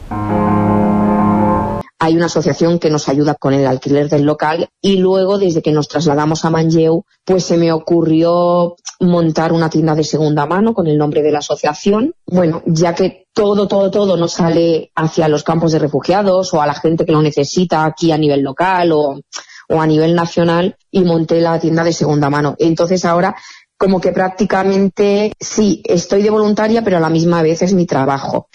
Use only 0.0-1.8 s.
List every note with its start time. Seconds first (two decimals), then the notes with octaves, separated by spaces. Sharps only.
0.11 G#2
0.29 F3 G#3
0.47 G#2
0.65 F3 G#3
0.83 G#2
1.01 F3 G#3
1.19 G#2
1.37 F3 G#3
1.54 F1